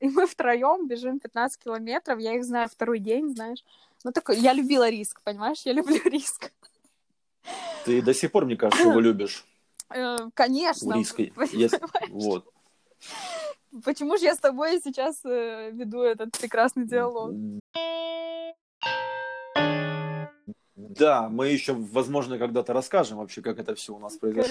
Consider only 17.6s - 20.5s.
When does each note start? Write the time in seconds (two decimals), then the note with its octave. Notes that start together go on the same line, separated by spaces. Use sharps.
17.75 E4
18.83 C5 A5 A#5
19.56 D#3 D4 G#4 C#5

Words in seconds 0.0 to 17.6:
И мы втроем бежим 15 километров, я их знаю второй день, знаешь. Ну, такой, я любила риск, понимаешь, я люблю риск. Ты до сих пор, мне кажется, его любишь. Э, Конечно. У риска. Если- Вот. Почему же я с тобой сейчас э, веду этот прекрасный диалог?